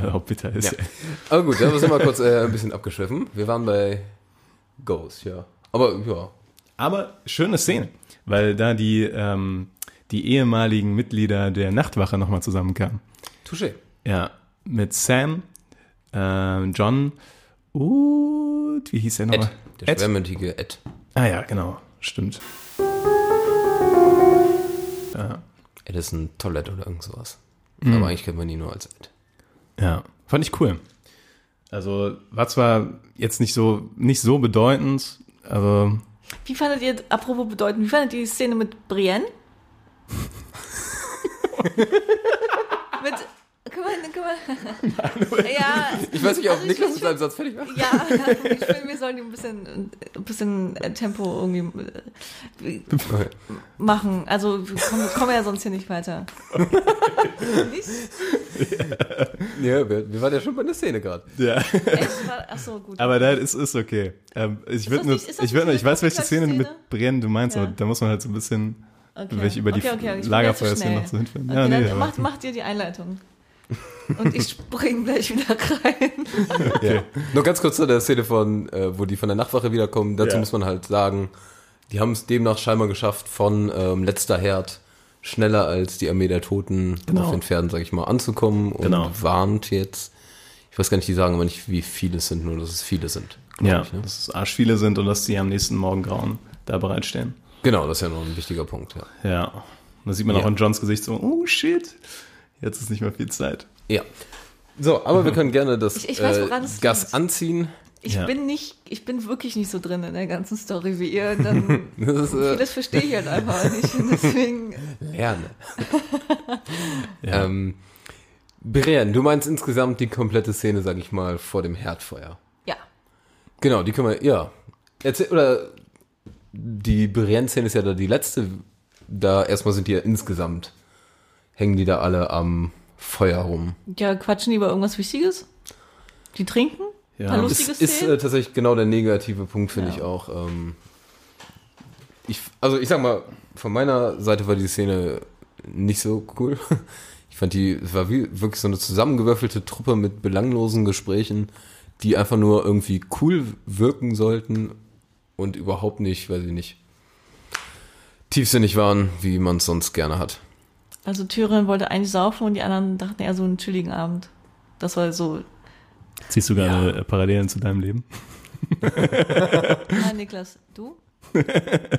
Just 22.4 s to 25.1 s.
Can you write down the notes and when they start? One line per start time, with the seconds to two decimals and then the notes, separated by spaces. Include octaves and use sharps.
22.79 G4
23.05 G#4
23.30 A4
23.47 G#4
23.64 G4
23.81 F#4
23.93 F4
24.06 F4
24.19 F#4
24.32 F4